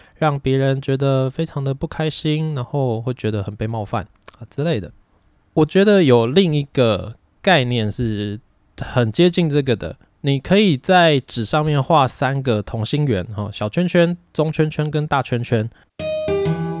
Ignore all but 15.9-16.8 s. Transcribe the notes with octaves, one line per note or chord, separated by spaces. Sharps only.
D#5
G4
E3